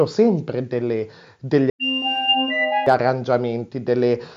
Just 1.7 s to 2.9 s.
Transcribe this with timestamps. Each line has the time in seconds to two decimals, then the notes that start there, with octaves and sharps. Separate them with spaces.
1.80 C4 F7
2.03 G5
2.33 C4
2.50 D#5 B6
2.71 G#5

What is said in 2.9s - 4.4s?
arrangiamenti, delle,